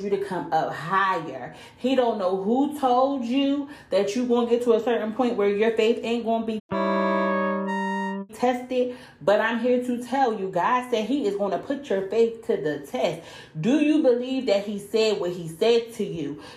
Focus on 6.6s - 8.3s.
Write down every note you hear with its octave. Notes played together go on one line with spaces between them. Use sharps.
G3 D#4 E4 C#5
A#5